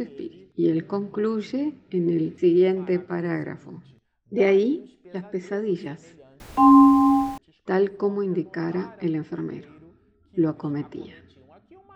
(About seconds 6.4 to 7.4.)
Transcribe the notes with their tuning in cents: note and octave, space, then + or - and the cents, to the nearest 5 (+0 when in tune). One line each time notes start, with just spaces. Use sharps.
C#4 +0 G5 +35 C6 +0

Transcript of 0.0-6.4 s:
espíritus. Y él concluye en el siguiente parágrafo. De ahí las pesadillas,